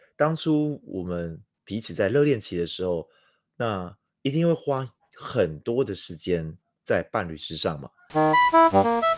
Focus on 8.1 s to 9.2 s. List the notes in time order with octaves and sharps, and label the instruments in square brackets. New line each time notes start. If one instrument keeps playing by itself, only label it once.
[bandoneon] D#3
B5
E4
G2
A#3
E5